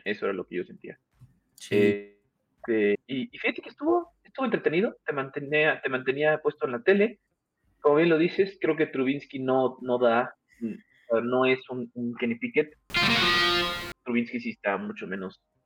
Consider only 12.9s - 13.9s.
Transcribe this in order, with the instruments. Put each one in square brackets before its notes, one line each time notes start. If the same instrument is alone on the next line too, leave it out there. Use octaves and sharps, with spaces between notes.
[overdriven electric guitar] F4
G3
A#3
F#4
F3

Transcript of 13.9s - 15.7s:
Trubinsky sí está mucho menos